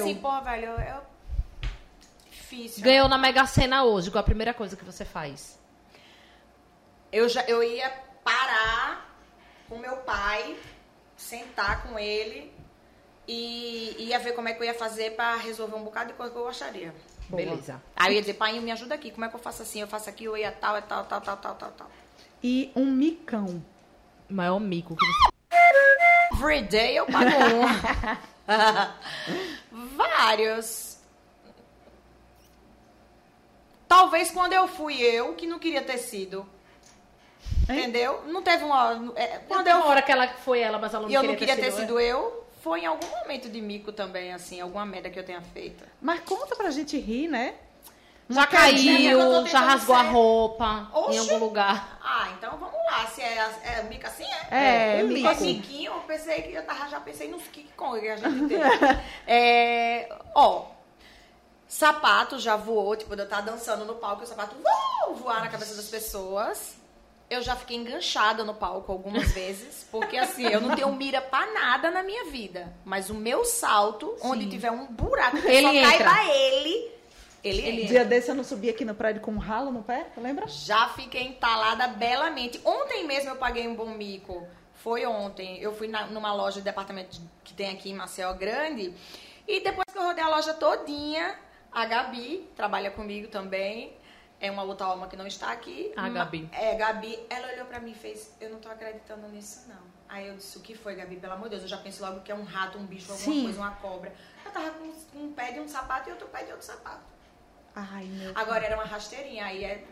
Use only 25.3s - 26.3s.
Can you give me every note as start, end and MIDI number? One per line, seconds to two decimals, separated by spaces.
25.52 25.70 77
25.72 25.96 73
25.98 26.21 77